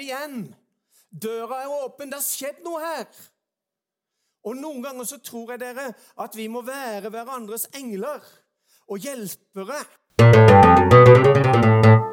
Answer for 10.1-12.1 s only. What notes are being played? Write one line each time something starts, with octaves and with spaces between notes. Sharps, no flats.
A#2
A2
G2
F2
F#2
B2
B2
C3
C#3
C#3
C3
A#2
A2
A2